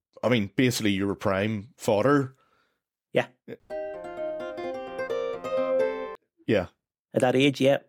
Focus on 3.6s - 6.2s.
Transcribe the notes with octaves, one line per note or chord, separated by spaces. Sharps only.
D#4 G4
F3
F4
D#4
C4 F4
F4
C4
G4
F3
C5
C4 A#4 D5
F3
C5 D#5
C4
G3 A4 C5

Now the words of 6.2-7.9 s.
Yeah. At that age, yeah.